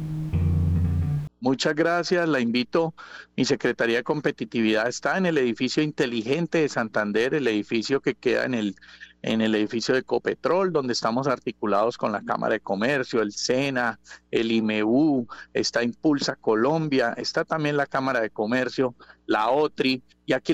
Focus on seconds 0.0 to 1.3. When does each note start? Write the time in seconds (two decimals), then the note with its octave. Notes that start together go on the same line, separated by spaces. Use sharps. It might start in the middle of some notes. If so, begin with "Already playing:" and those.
Already playing: D#3
0.33 F2 D3 D#3
0.75 D#3
0.84 D3
1.02 D3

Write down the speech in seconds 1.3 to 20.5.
Muchas gracias, la invito. Mi Secretaría de Competitividad está en el edificio inteligente de Santander, el edificio que queda en el, en el edificio de Copetrol, donde estamos articulados con la Cámara de Comercio, el SENA, el IMEU, está Impulsa Colombia, está también la Cámara de Comercio, la OTRI, y aquí